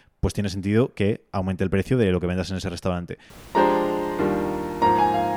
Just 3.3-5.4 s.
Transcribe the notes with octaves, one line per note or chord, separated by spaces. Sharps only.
F3 G#3 D4 G4 C5 A#5
D#2 D#3 G3 D4 F4
G#2 F3 A#3 A#5
G#5
F5